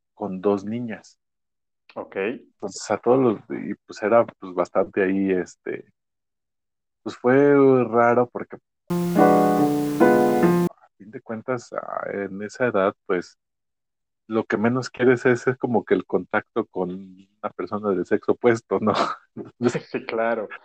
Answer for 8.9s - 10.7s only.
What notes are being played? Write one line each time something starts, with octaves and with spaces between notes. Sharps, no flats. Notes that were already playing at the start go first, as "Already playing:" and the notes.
Already playing: F3
G#3 D4 F#4 B4
D3
G#3 B3 F4 B4
F3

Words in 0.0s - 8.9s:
con dos niñas. Ok. Entonces a todos los, y pues era pues bastante ahí, este, pues fue raro porque